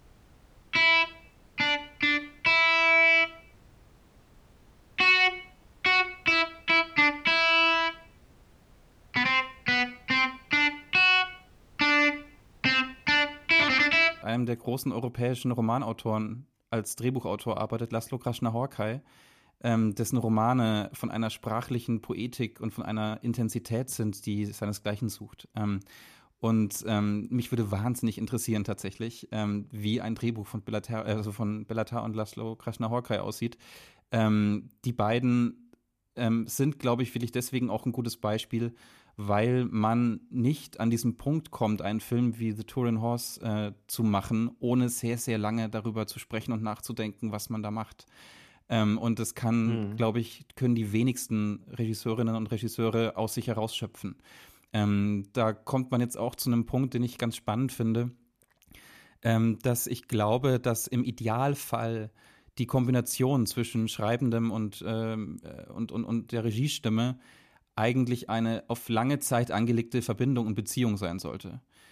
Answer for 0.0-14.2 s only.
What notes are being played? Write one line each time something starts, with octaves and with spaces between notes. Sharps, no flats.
E4
D4
D4
E4
F#4
F#4
E4
E4
D4
E4
B3
C4
B3
C4
D4
F#4
D4
C4
D4
E4
D4
C4
D4
E4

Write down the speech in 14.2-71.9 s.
einem der großen europäischen Romanautoren als Drehbuchautor arbeitet, Laszlo Krasznahorkai, ähm, dessen Romane von einer sprachlichen Poetik und von einer Intensität sind, die seinesgleichen sucht. Ähm, und ähm, mich würde wahnsinnig interessieren tatsächlich, ähm, wie ein Drehbuch von Bellatar, also von Bellatar und Laszlo Krasznahorkai aussieht. Ähm, die beiden ähm, sind, glaube ich, wirklich deswegen auch ein gutes Beispiel, weil man nicht an diesem Punkt kommt, einen Film wie The Turin Horse äh, zu machen, ohne sehr, sehr lange darüber zu sprechen und nachzudenken, was man da macht. Ähm, und das kann, mhm. glaube ich, können die wenigsten Regisseurinnen und Regisseure aus sich herausschöpfen. Ähm, da kommt man jetzt auch zu einem Punkt, den ich ganz spannend finde, ähm, dass ich glaube, dass im Idealfall die Kombination zwischen Schreibendem und, ähm, äh, und, und, und der Regiestimme eigentlich eine auf lange Zeit angelegte Verbindung und Beziehung sein sollte.